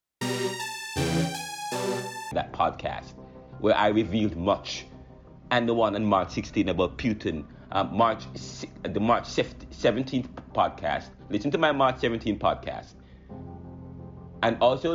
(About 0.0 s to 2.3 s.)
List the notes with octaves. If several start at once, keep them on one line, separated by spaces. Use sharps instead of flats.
B2 G3 A#5
A5
E2 C#3 E3 G5
G#5
B2 G3 A5